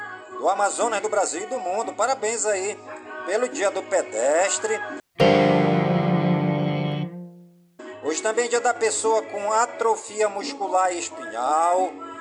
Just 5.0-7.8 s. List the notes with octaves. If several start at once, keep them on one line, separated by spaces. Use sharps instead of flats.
G2 D3 F3 F#4 A#4 C5